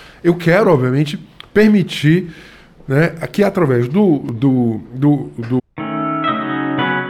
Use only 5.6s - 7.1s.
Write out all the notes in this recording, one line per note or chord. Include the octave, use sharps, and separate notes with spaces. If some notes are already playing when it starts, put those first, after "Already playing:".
D#3 A3 C#4
E5
C#3 F#3 C#4 D#4 D#5
C#3 F#3 B3 C#4 B4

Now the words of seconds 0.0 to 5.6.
eu quero, obviamente, permitir né, que através do, do, do,